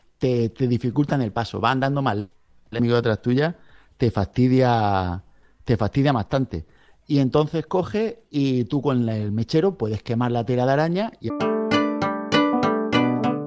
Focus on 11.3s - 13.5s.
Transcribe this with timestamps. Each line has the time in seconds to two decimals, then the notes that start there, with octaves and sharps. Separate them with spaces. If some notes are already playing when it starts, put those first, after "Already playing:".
Already playing: D4
11.40 G3 A3
11.71 D4 B4 D5
12.02 G3
12.32 D4 B4 D5
12.53 B3
12.63 G3 A3
12.93 B2 D4 B4 D5
13.19 A3
13.24 D3 B3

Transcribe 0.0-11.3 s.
te, dificultan el paso, va andando mal. El enemigo detrás tuya te fastidia, te fastidia bastante. Y entonces coge y tú con el mechero puedes quemar la tela de araña y